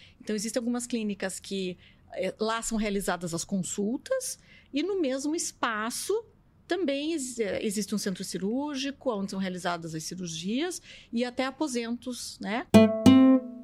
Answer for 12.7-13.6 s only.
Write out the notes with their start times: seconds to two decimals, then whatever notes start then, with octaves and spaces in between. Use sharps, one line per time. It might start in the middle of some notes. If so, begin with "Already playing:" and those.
12.74 A3
13.06 C4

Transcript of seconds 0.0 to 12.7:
Então, existem algumas clínicas que é, lá são realizadas as consultas e no mesmo espaço também é, existe um centro cirúrgico onde são realizadas as cirurgias e até aposentos, né?